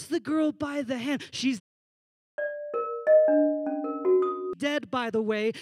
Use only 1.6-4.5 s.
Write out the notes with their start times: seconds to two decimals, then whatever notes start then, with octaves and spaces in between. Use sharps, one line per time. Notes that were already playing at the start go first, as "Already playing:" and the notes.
2.38 D5
2.74 A#4
3.07 D#5
3.28 D4
3.66 C#4
3.84 A#4
4.05 F#4
4.22 D#6